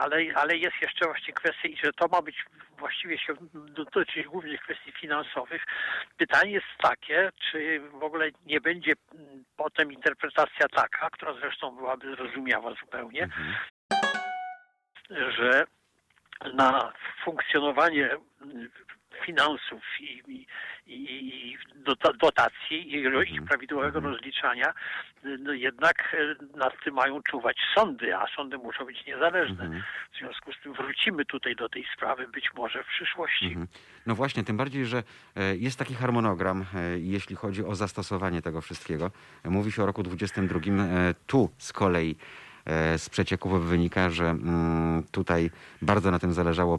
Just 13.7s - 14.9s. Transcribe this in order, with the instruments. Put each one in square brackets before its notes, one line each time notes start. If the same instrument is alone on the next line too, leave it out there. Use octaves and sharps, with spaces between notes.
[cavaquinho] G5
C#5
F#5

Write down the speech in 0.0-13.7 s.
ale, ale jest jeszcze właśnie kwestia, że to ma być właściwie się dotyczyć głównie kwestii finansowych. Pytanie jest takie, czy w ogóle nie będzie potem interpretacja taka, która zresztą byłaby zrozumiała zupełnie, mhm.